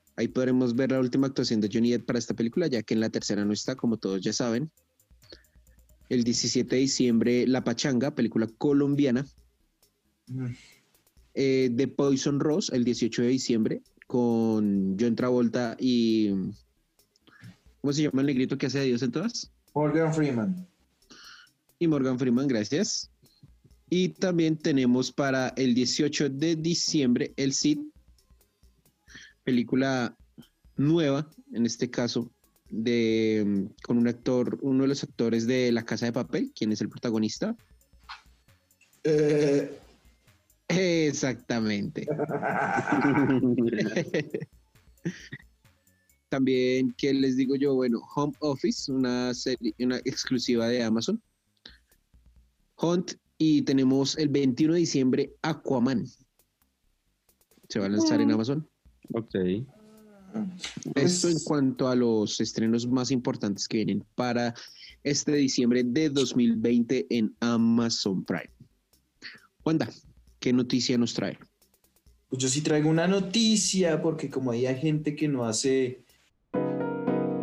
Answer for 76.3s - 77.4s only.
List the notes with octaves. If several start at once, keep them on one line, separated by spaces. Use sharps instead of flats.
C#3 F#3 B3 D#4 B4
A#4
C#3 F#3 B3 D#4 B4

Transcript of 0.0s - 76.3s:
ahí podremos ver la última actuación de Johnny Depp para esta película, ya que en la tercera no está, como todos ya saben. El 17 de diciembre, La Pachanga, película colombiana. Mm eh, de Poison Rose el 18 de diciembre con John Travolta y. ¿Cómo se llama el negrito que hace de Dios en todas? Morgan Freeman. Y Morgan Freeman, gracias. Y también tenemos para el 18 de diciembre El Cid, película nueva, en este caso, de, con un actor, uno de los actores de La Casa de Papel, quien es el protagonista. Eh, Exactamente. También, ¿qué les digo yo? Bueno, Home Office, una serie, una exclusiva de Amazon. Hunt y tenemos el 21 de diciembre Aquaman. Se va a lanzar en mm. Amazon. Ok. Esto en cuanto a los estrenos más importantes que vienen para este diciembre de 2020 en Amazon Prime. Wanda, ¿Qué noticia nos trae? Pues yo sí traigo una noticia, porque como hay gente que no hace